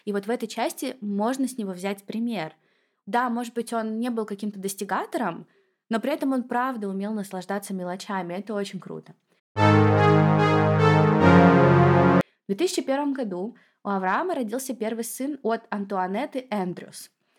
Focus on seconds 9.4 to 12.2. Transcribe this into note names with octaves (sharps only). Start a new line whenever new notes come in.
G#2 D#3 A4
G#4
G#4
A4
F#2 C#3 F3 A#4